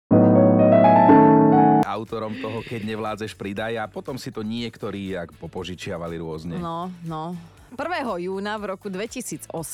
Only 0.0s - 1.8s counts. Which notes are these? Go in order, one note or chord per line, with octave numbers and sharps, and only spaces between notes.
A2 F#3 B3 D#4 D#5
C#5
D#5
E5
G#5
A5
D#3 A3 C#4 A5
F#5
G#5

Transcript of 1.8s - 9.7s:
autorom toho, keď nevládzeš, pridaj a potom si to niektorí ak popožičiavali rôzne. No, no. 1. júna v roku 2008